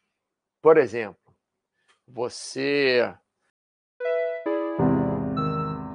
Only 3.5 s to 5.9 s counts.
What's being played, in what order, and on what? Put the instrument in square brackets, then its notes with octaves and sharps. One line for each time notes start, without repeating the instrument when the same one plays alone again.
[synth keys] B4 E5
E4 G#4 D5
[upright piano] G#1 E2 C3
[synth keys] D#3 E6